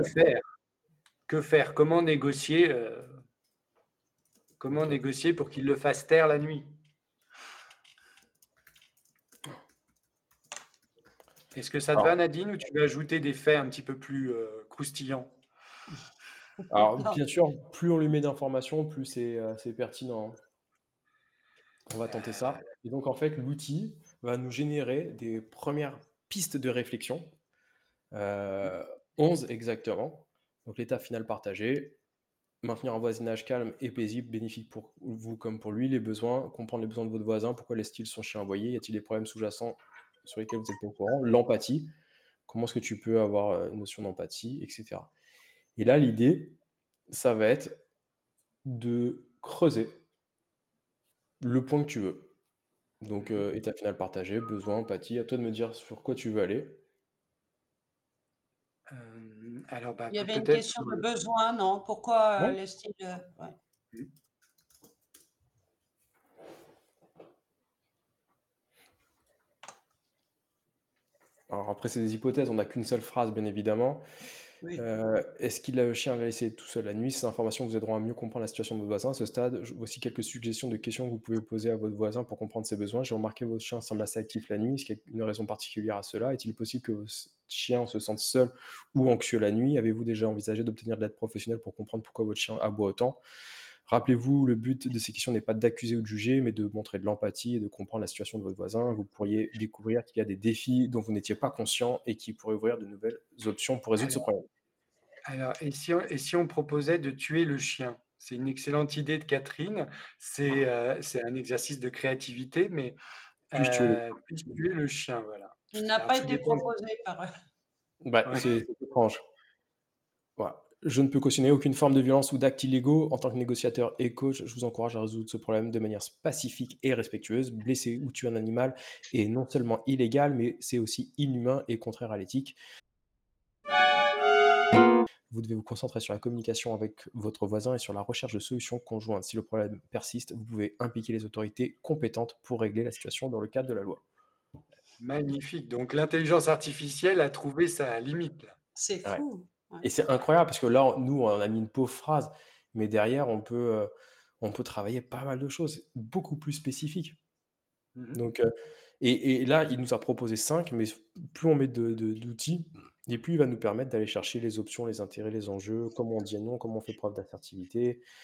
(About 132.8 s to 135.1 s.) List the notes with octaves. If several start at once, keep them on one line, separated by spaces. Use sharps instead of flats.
D5 F#5 G#5
G#4 F5 F#5
A#3 B3 F4